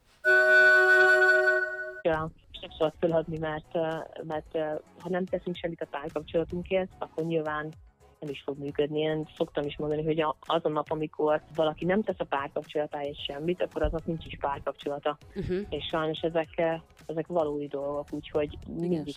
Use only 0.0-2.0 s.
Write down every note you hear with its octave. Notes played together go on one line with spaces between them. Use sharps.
F#4 D#5 F#6